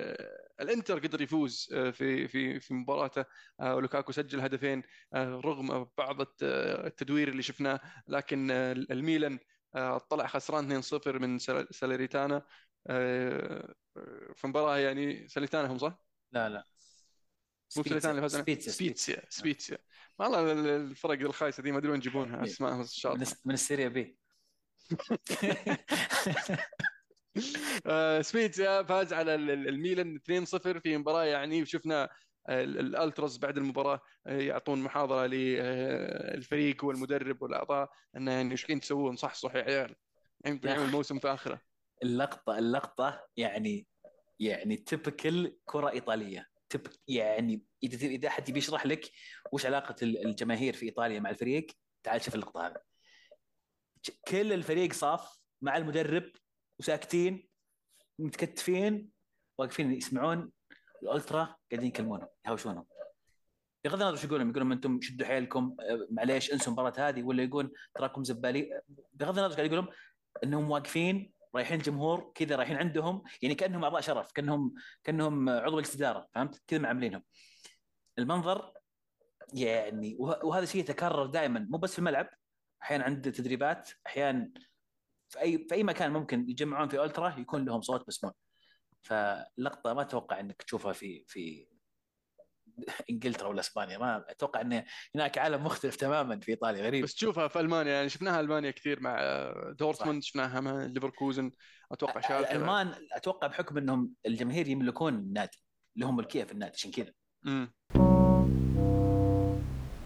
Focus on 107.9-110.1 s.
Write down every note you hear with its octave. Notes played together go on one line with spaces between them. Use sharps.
C2 F#3
G2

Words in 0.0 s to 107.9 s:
الإنتر قدر يفوز آه، في في في مباراته. آه، ولوكاكو سجل هدفين آه، رغم بعض الت- التدوير اللي شفناه. لكن الميلان طلع خسران 2-0 من سال- ساليريتانا آه، آه، في مباراة يعني ساليتانا هم صح؟ لا لا. مو ساليتانا اللي فاز عليه؟ سبيتسا سبيتسيا سبيتسيا والله ال- الفرق الخايسة دي ما أدري وين يجيبونها. اسمائهم الشاطحه من ال Serie B. آه، سبيتزا فاز على ال- ال- الميلان 2-0 في مباراة يعني شفنا ال- الألتراس بعد المباراة آه، يعطون محاضرة للفريق والمدرب والأعضاء أنه يعني إيش قاعدين تسوون؟ صح صح يا عيال يعني. الموسم في آخره اللقطة اللقطة يعني يعني تبكل كرة إيطالية. تب يعني إذا إذا أحد يبي يشرح لك وش علاقة ال- الجماهير في إيطاليا مع الفريق تعال شوف اللقطة هذه. كل الفريق صاف مع المدرب وساكتين متكتفين واقفين يسمعون الألترا قاعدين يكلمونهم يهاوشونهم بغض النظر شو يقولون يقولون أنتم شدوا حيلكم آه، معليش انسوا المباراه هذه ولا يقول تراكم زبالين بغض النظر قاعد يقولون إنهم واقفين رايحين جمهور كذا رايحين عندهم يعني كأنهم أعضاء شرف كأنهم كأنهم عضو مجلس اداره فهمت؟ كذا معاملينهم. المنظر يعني وه- وهذا الشيء يتكرر دائما مو بس في الملعب أحيانا عند تدريبات أحيانا في أي في أي مكان ممكن يجمعون في ألترا يكون لهم صوت مسموع فلقطة ما أتوقع إنك تشوفها في في إنجلترا ولا إسبانيا. ما أتوقع إن هناك عالم مختلف تماما في إيطاليا غريب. بس تشوفها في ألمانيا. يعني شفناها ألمانيا كثير مع آه، دورتموند شفناها مع ليفركوزن. أتوقع شالكة الألمان أتوقع بحكم إنهم الجماهير يملكون النادي لهم ملكيه في النادي عشان كذا.